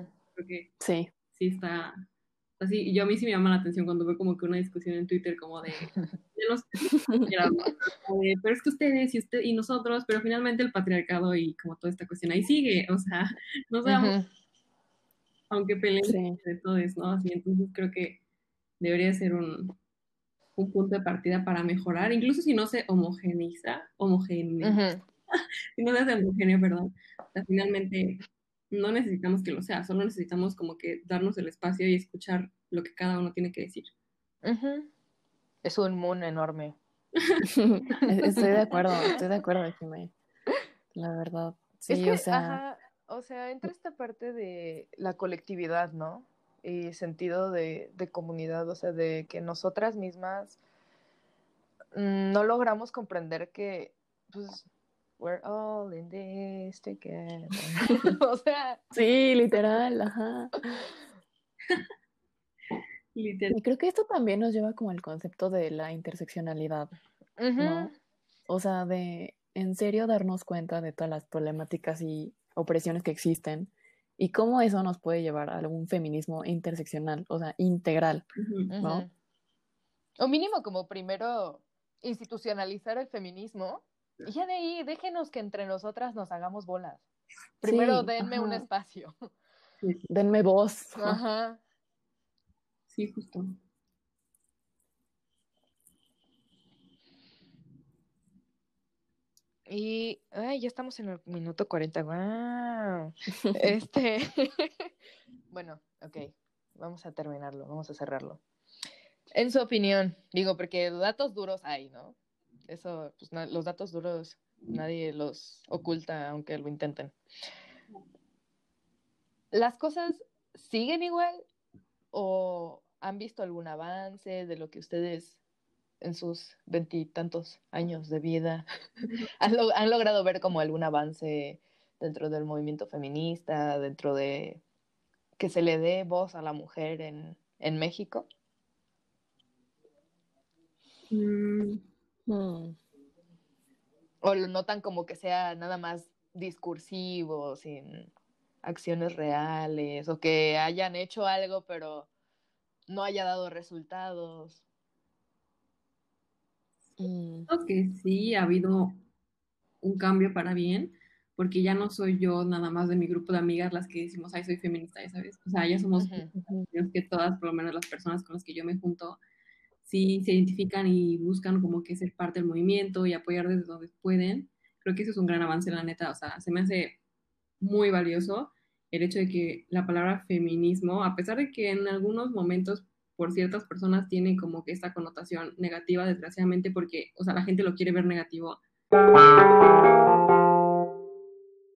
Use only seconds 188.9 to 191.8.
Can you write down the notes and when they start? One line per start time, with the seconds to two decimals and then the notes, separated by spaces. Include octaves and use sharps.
188.92 G3 G#4
189.08 G#4
189.15 D3
189.22 G#4
189.38 G3 G4
189.50 G#4
189.61 E3 G4
189.83 A#3 G4
190.07 F3
190.29 F3 G4